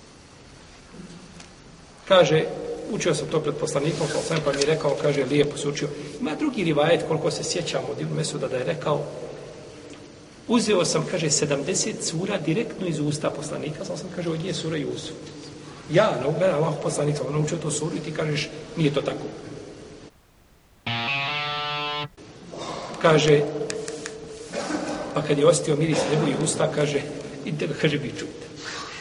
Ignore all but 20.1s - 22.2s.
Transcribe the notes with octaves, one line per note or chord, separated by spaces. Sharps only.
A#2
C#3
D3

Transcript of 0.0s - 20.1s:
Kaže, učio sam to pred poslanikom, pa sam pa mi je rekao, kaže, lijepo se učio. Ima drugi rivajet, koliko se sjećam od Ibn Mesuda da je rekao, uzeo sam, kaže, 70 sura direktno iz usta poslanika, sam sam, kaže, od nje sura Jusuf. Ja, na ugledaj Allah poslanika, on učio to suru i ti kažeš, nije to tako.